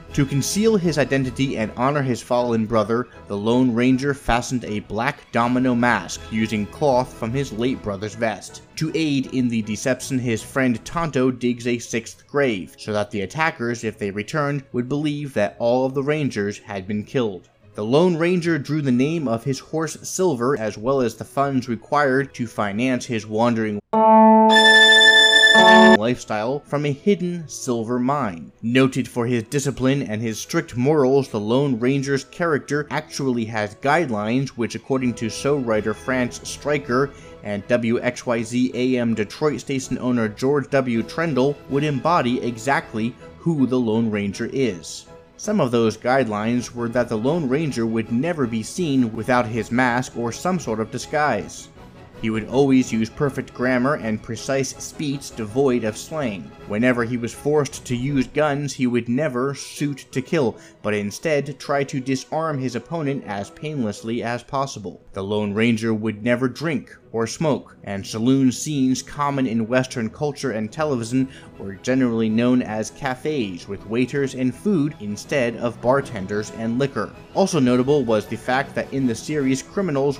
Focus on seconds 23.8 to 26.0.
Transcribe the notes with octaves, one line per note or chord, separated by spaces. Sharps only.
A3
A6
F#3 A3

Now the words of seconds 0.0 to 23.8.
To conceal his identity and honor his fallen brother, the Lone Ranger fastened a black domino mask using cloth from his late brother's vest. To aid in the deception, his friend Tonto digs a sixth grave, so that the attackers, if they returned, would believe that all of the Rangers had been killed. The Lone Ranger drew the name of his horse Silver, as well as the funds required to finance his wandering